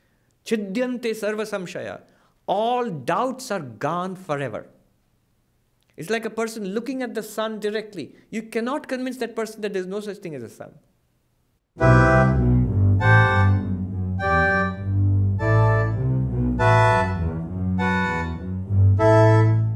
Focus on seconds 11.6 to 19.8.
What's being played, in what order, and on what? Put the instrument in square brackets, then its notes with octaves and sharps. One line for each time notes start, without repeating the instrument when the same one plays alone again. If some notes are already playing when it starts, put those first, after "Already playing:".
[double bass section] B1 B2 [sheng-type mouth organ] C4 E4 G4 B4 E5
[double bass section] C2 C3
B1 B2
G1 G2
[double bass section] A1 A2 [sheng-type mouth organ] G4 C5 F#5 A5
[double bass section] G1 G2
F#2
F#2
[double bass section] E2 [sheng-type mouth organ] G4 D5 G5
[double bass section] F#2
G1 G2
[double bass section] A1 A2 [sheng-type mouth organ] E4 A4 D5 A5
[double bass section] C2 C3
B1 B2
[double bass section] A1 A2 [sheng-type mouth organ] F#4 B4 E5 A5
[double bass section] F#2
E2
F#2
[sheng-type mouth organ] F#4 B4 F#5 A5
[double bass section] E2
F#2
G1 G2
[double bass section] A1 A2 [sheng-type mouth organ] E4 A4 E5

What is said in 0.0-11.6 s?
Chidyante sarva samshaya. All doubts are gone forever. It's like a person looking at the sun directly. You cannot convince that person that there's no such thing as a sun.